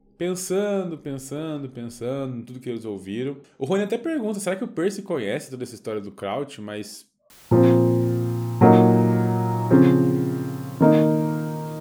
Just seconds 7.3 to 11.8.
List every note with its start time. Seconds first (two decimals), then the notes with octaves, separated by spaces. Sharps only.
7.51 A#2 F3 C4
8.61 A#2 F#3 A#3 D#4
9.71 C#3 F3 C4
10.80 D#3 A#3 D#4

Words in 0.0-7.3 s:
pensando, pensando, pensando em tudo que eles ouviram. O Rony até pergunta: será que o Percy conhece toda essa história do Crouch? Mas